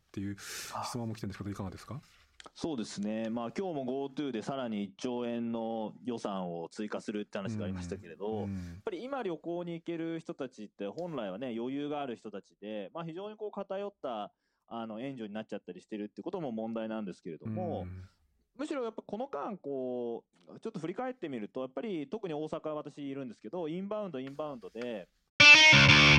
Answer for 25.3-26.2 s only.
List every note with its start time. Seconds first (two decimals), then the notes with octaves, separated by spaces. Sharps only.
25.40 D4
25.55 D#4
25.73 C#2
25.89 D2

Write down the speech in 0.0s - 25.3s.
っていう質問も来てるんですけどいかがですか？そうですね、まあ今日も GoTo でさらに1兆円の予算を追加するって話がありましたけれど、やっ ぱり今、旅行に行ける人たちって、本来はね、余裕がある人たちで、まあ、非常にこう偏ったあの援助になっちゃったりしてるってことも問題なんですけれども、むしろやっぱこの間こう、ちょっと振り返ってみると、やっぱり特に大阪は私いるんですけど、インバウンド、インバウンドで、